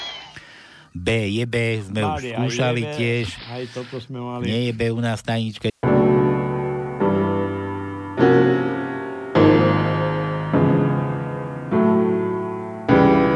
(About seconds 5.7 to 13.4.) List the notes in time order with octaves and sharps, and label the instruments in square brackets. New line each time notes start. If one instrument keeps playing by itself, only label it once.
[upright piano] C#2 B2 F#3 A3 D4
G2 E3 G3
C3 F3 A#3 C#4 F#4
G#1 G#2 F3 A#3
E2 C#3 F3 G#3
A2 F#3 A3
C#2 C#3 E3 G3